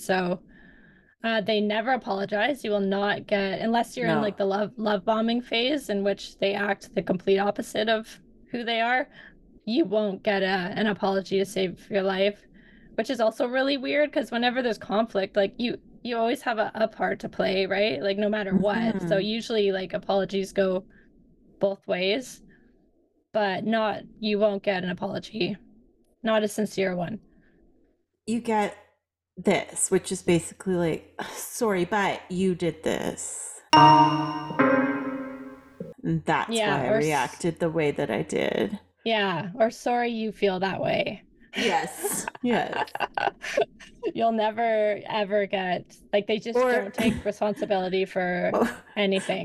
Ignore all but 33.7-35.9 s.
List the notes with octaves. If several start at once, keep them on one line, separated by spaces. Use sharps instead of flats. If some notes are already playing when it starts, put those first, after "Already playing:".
D3 D#4 A#5
C4 C#4 G#4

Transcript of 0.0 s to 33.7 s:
So uh, they never apologize. You will not get unless you're no. in like the love love bombing phase, in which they act the complete opposite of who they are. You won't get a, an apology to save your life, which is also really weird because whenever there's conflict, like you you always have a, a part to play, right? Like no matter what. Mm-hmm. So usually like apologies go both ways, but not you won't get an apology, not a sincere one. You get this, which is basically like, sorry, but you did this.